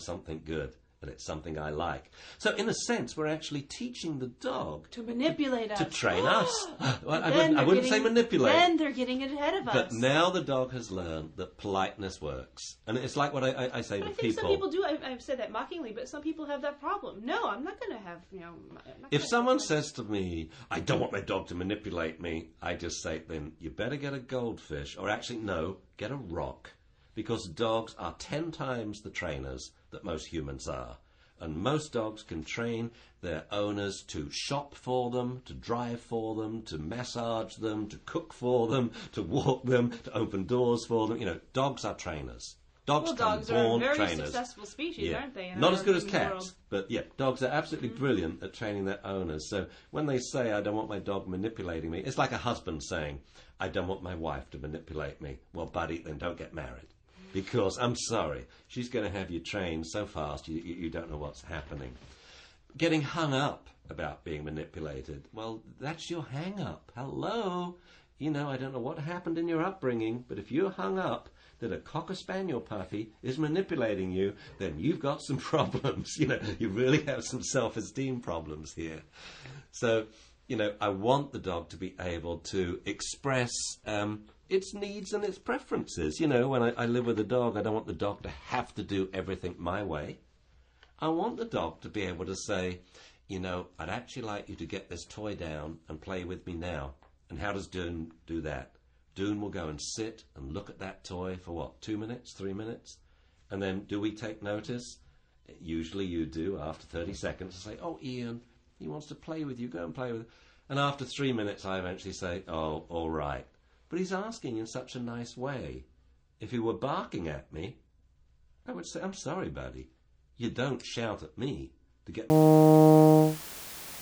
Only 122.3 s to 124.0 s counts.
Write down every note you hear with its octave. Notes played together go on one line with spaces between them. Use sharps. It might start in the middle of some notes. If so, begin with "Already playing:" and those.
Already playing: D#3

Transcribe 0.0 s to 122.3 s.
something good. And it's something I like. So, in a sense, we're actually teaching the dog to manipulate us. to train ah! us. well, I wouldn't, I wouldn't say manipulate. Then they're getting ahead of us. But now the dog has learned that politeness works. And it's like what I, I, I say But I think people. some people do. I've, I've said that mockingly, but some people have that problem. No, I'm not going to have you know. If someone says to me, I don't want my dog to manipulate me, I just say, then you better get a goldfish, or actually, no, get a rock. Because dogs are ten times the trainers that most humans are. And most dogs can train their owners to shop for them, to drive for them, to massage them, to cook for them, to walk them, to open doors for them. You know, dogs are trainers. Dogs well, dogs are a very trainers. successful species, aren't they? in Not as good as cats, world? but yeah, dogs are absolutely mm-hmm. brilliant at training their owners. So when they say, I don't want my dog manipulating me, it's like a husband saying, I don't want my wife to manipulate me. Well, buddy, then don't get married. Because I'm sorry, she's going to have you trained so fast you, you, don't know what's happening. Getting hung up about being manipulated, well, that's your hang up. Hello? You know, I don't know what happened in your upbringing, but if you're hung up that a cocker spaniel puppy is manipulating you, then you've got some problems. You know, you really have some self esteem problems here. So, you know, I want the dog to be able to express um, its needs and its preferences. You know, when I, I live with a dog, I don't want the dog to have to do everything my way. I want the dog to be able to say, you know, I'd actually like you to get this toy down and play with me now. And how does Dune do that? Dune will go and sit and look at that toy for what, two minutes, three minutes? And then do we take notice? Usually you do after 30 seconds. Say, oh, Ian, he wants to play with you, go and play with him. And after three minutes, I eventually say, oh, all right. But he's asking in such a nice way. If he were barking at me, I would say, I'm sorry, buddy. You don't shout at me to get